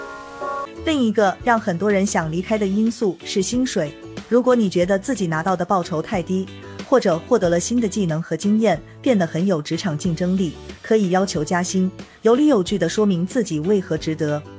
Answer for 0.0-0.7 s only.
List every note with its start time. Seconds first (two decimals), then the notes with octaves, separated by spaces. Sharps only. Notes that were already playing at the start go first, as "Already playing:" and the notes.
Already playing: G#3 C#4 F4 G#4 A#4
0.40 G3 C#4 F4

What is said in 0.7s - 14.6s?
另一个让很多人想离开的因素是薪水。如果你觉得自己拿到的报酬太低，或者获得了新的技能和经验，变得很有职场竞争力，可以要求加薪，有理有据的说明自己为何值得。